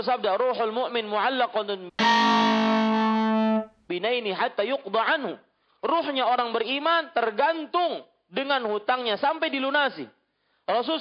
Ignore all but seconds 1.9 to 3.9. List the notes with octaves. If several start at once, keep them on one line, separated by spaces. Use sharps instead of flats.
A3 A#5